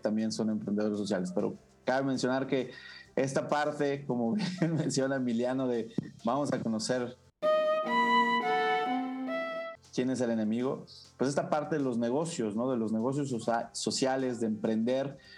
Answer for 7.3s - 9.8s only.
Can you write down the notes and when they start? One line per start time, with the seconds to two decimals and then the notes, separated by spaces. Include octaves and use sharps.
7.43 D#5
7.84 A#3 B5
8.43 A4 F#5
8.90 C4
9.28 E5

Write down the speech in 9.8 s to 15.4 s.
quién es el enemigo, pues esta parte de los negocios, ¿no? De los negocios sociales, de emprender,